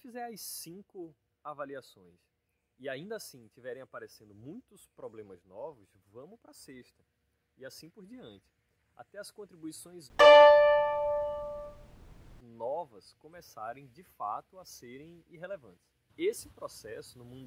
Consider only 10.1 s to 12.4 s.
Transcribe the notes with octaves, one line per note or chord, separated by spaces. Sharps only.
D5 A5